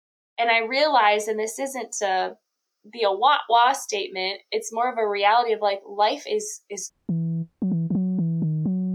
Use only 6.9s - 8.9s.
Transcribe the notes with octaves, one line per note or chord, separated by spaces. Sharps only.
E3
F#3
E3
E3
F#3
E3
D#3
F#3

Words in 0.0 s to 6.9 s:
And I realized, and this isn't to be a wah wah statement, it's more of a reality of like life is is